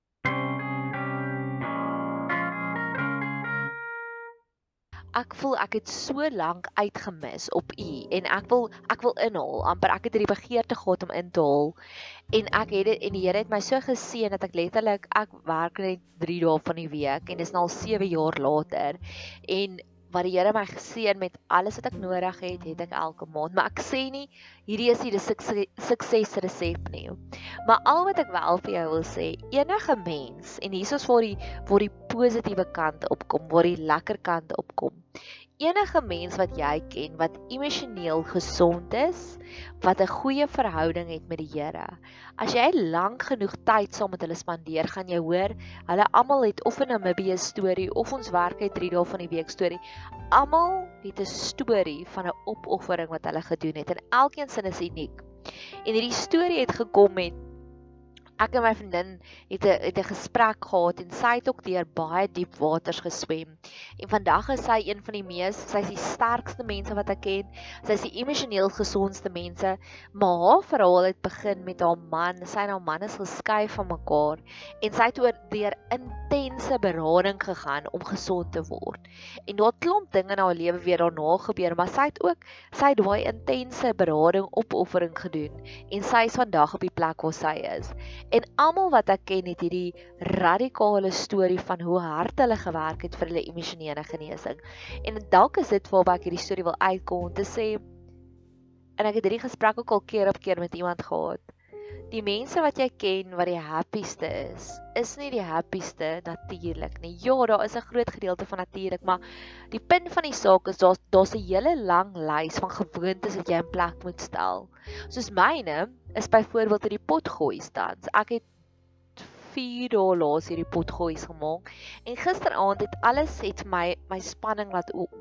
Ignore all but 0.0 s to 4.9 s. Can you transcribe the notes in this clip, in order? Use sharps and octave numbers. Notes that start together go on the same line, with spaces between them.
C3 G3 C#4 C5
G#4
C3 G3 C#4 G4
A#2 F3 G#3 C#4
A#2 F3 G#3 C#4 F4
G#4
A#4
C5
C#3 G#3 C#4 A#4
G#4
A#4